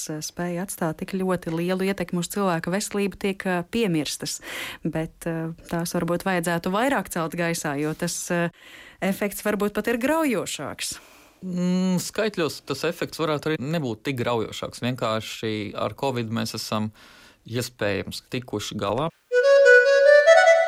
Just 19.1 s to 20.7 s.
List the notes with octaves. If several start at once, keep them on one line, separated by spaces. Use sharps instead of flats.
B4
C#5
B4
C#5
D5
E5
F#5
E5